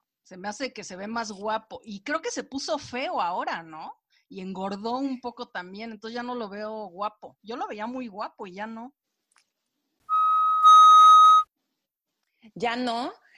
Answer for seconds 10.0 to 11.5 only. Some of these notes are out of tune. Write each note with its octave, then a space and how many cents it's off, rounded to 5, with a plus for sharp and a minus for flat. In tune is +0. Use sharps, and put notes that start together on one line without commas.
D#6 +35
D#6 +20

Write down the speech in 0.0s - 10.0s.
Se me hace que se ve más guapo y creo que se puso feo ahora, ¿no? Y engordó un poco también, entonces ya no lo veo guapo. Yo lo veía muy guapo y ya no.